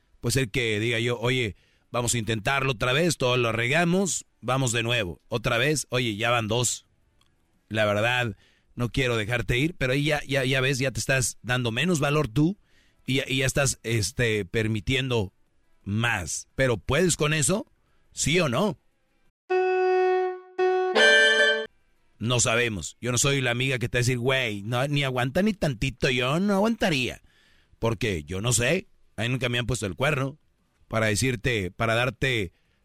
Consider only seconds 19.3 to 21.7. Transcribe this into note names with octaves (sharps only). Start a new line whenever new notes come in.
F#4
F#4
A3 D5 G6